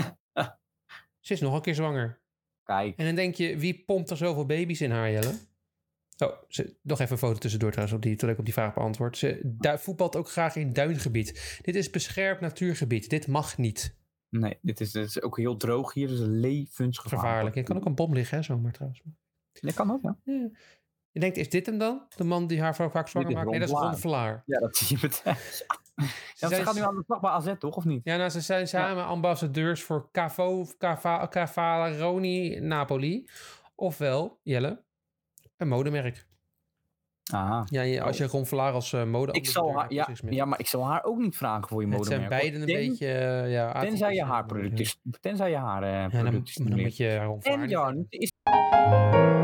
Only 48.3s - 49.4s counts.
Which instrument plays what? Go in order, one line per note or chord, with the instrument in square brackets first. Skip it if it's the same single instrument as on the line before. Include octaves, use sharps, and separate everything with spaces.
[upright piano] G#5
G5 A#5
F5 G#5
[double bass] G#2
[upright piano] C5
[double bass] E3 [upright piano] A#4 C#5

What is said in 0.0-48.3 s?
Ze is nog een keer zwanger. Kijk. En dan denk je, wie pompt er zoveel baby's in haar, Jelle? Oh, ze, nog even een foto tussendoor trouwens, op die, tot ik op die vraag beantwoord. Ze voetbalt ook graag in duingebied. Dit is beschermd natuurgebied. Dit mag niet. Nee, dit is, dit is ook heel droog hier. Dus levensgevaarlijk. Gevaarlijk. Er kan ook een bom liggen, hè, zomaar trouwens. Dat kan ook, ja. Ja. Je denkt, is dit hem dan? De man die haar vaak zwanger maakt? Nee, dat is Ron Vlaar. Ja, dat zie je meteen. Ja, ze gaan nu aan de slag bij AZ, toch? Of niet? Ja, nou, ze zijn samen ambassadeurs voor Cavo, Cava, Napoli. Ofwel, Jelle, een modemerk. Aha. Ja, je- als je Ron Vlaar als uh, mode Ik zal haar, ja, ja, maar ik zal haar ook niet vragen voor je Het modemerk. zijn beiden een beetje... eh, ja, Tenzij je atypisch. haarproductjes. Tenzij je haar eh, Ja, dan, productjes dan moet je Ron Vlaar En Jan is